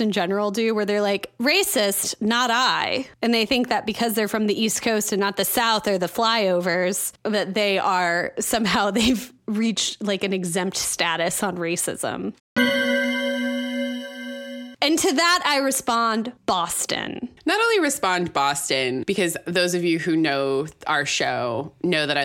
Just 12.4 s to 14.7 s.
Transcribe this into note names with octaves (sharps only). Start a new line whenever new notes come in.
B3 C#5 G6 C7 F#7 G7